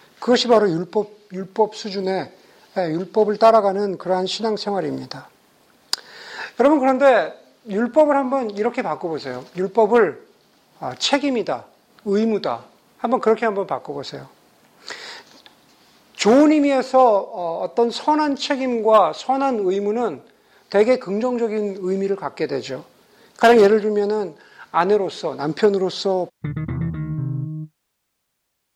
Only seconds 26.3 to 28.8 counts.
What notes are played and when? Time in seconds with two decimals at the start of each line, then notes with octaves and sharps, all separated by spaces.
26.44 E1 D3
26.56 D#3
26.68 E2 C3 E3
26.81 E3
26.93 D2 D#3
27.18 C3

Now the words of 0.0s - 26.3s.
그것이 바로 율법 율법 수준의 예, 율법을 따라가는 그러한 신앙생활입니다. 여러분 그런데 율법을 한번 이렇게 바꿔보세요. 율법을 아, 책임이다, 의무다. 한번 그렇게 한번 바꿔보세요. 좋은 의미에서 어, 어떤 선한 책임과 선한 의무는 되게 긍정적인 의미를 갖게 되죠. 가령 예를 들면은 아내로서, 남편으로서,